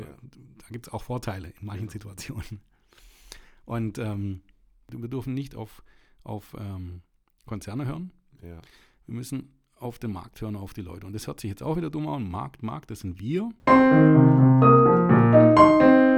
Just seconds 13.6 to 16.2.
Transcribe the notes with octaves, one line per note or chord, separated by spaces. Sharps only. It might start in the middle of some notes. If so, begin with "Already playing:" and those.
C4 C6
D#3
C3
C3
A#3 D#6
F3
A#2
D#4
D#4 C6
C4